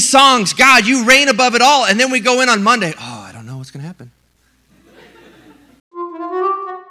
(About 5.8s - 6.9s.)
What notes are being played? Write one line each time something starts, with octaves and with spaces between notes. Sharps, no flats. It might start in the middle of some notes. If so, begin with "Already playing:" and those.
F4
E4
F4
F#4
G4
F#4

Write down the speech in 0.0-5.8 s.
songs, God, you reign above it all. And then we go in on Monday, oh, I don't know what's going to happen.